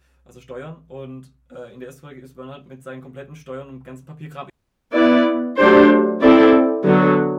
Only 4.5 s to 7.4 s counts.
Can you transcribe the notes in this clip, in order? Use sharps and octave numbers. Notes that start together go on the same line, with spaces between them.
B3 E4 B4 D5
F#3 A3 D4 G4 C5
C4 E4 A4 D5
D3 F#3 B3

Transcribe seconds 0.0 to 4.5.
also Steuern. Und äh, in der ersten Folge ist Bernhard mit seinen kompletten Steuern und ganzen Papierkram